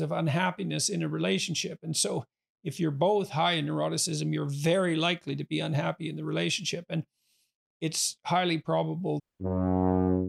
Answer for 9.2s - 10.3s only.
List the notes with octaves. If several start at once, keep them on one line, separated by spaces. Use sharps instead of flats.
F#2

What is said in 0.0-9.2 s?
of unhappiness in a relationship. And so if you're both high in neuroticism, you're very likely to be unhappy in the relationship. And it's highly probable